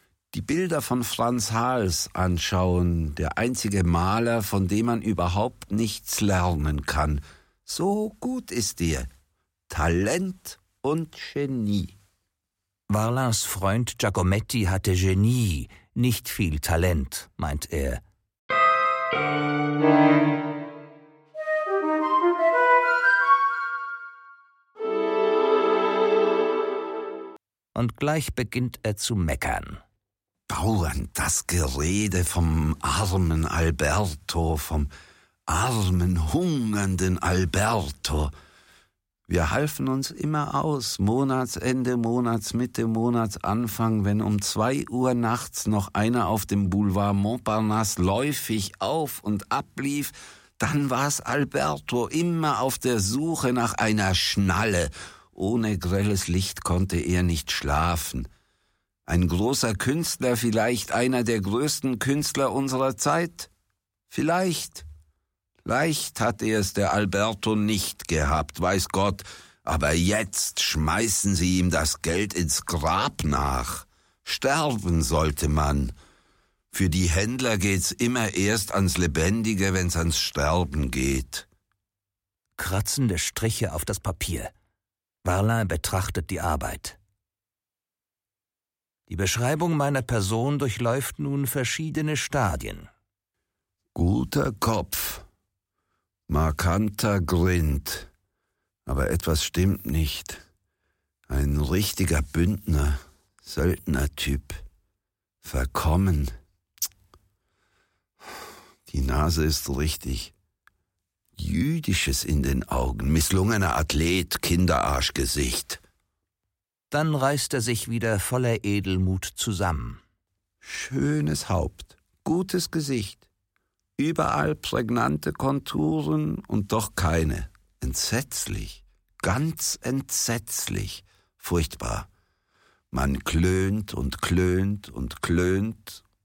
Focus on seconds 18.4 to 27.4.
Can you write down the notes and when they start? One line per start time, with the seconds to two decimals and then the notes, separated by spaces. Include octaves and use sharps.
18.50 C5 E5 D#6
19.13 D3 A#4 F#5
19.79 D#3 D4 E4
21.36 D#5
21.68 G4
21.82 D#4
22.01 C6
22.22 F4
22.37 E5
22.53 B4
22.83 F6
23.03 G6
23.20 C#6
23.49 F6
24.78 G3 C4 E4 G#4 A4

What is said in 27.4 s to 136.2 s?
Und gleich beginnt er zu meckern. Dauernd das Gerede vom armen Alberto, vom armen, hungernden Alberto. Wir halfen uns immer aus, Monatsende, Monatsmitte, Monatsanfang, wenn um zwei Uhr nachts noch einer auf dem Boulevard Montparnasse läufig auf und ablief, dann war's Alberto immer auf der Suche nach einer Schnalle. Ohne grelles Licht konnte er nicht schlafen. Ein großer Künstler, vielleicht einer der größten Künstler unserer Zeit? Vielleicht. Leicht hat er es der Alberto nicht gehabt, weiß Gott, aber jetzt schmeißen sie ihm das Geld ins Grab nach. Sterben sollte man. Für die Händler geht's immer erst ans Lebendige, wenn's ans Sterben geht. Kratzende Striche auf das Papier. Varlin betrachtet die Arbeit. Die Beschreibung meiner Person durchläuft nun verschiedene Stadien. Guter Kopf, markanter Grind, aber etwas stimmt nicht. Ein richtiger Bündner, Söldnertyp, verkommen. Die Nase ist richtig. Jüdisches in den Augen, misslungener Athlet, Kinderarschgesicht. Dann reißt er sich wieder voller Edelmut zusammen. Schönes Haupt, gutes Gesicht, Überall prägnante Konturen und doch keine. Entsetzlich, ganz entsetzlich, furchtbar. Man klönt und klönt und klönt